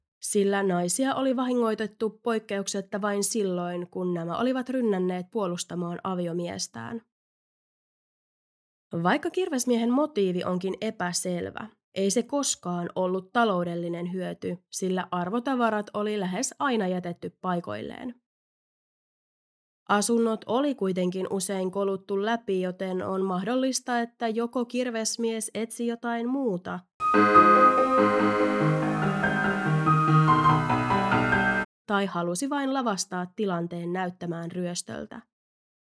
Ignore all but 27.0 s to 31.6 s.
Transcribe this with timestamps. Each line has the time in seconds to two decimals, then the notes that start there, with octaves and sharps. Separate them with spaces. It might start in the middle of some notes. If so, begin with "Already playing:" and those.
Already playing: D#6
27.14 G#2
27.35 F3 D#6
27.56 C4
27.78 C4
27.98 G#2
28.19 G#2
28.40 C4
28.60 D#3
28.82 G#1
29.02 G3 F6
29.23 G#1 G6
29.44 G3 F6
29.65 D#3
29.86 D#3 D#6
30.08 D#3
30.28 B1 C6
30.44 C6
30.49 B1 B5
30.69 B1 B5
30.90 G3 B5
31.11 B1 F6
31.32 G3 G6